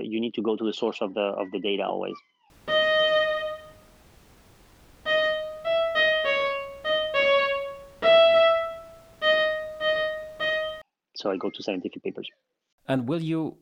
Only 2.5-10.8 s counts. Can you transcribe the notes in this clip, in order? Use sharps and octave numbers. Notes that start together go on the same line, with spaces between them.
D#5
D#5
E5
D#5
C#5
D#5
C#5
E5
D#5
D#5
D#5